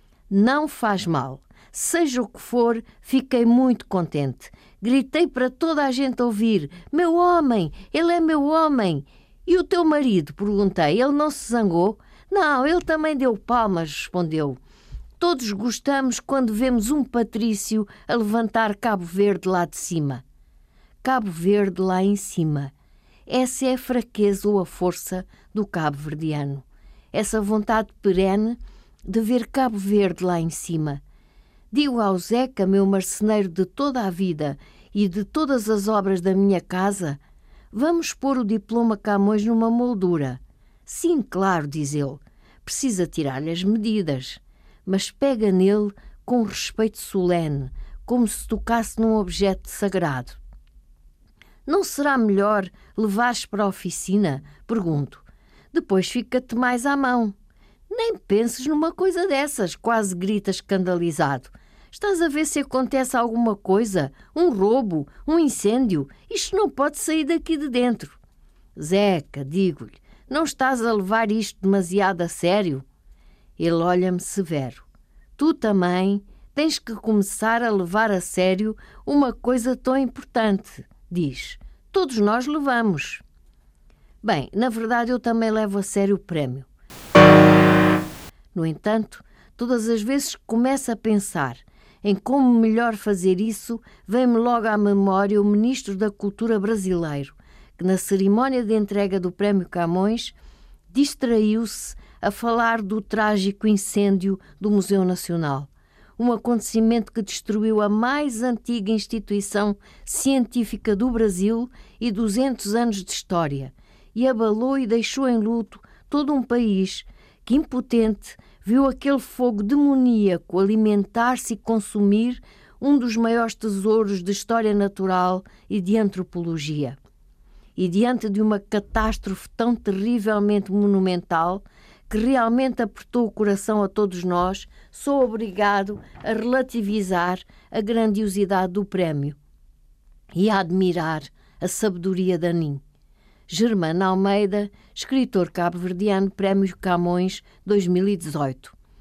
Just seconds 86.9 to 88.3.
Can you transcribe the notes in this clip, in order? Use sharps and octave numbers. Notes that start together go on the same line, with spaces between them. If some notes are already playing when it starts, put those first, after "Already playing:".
G#1 G#2 D#3 F#3 D5 C#6